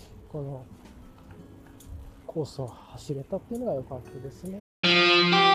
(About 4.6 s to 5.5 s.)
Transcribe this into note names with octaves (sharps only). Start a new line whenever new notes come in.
F3
G4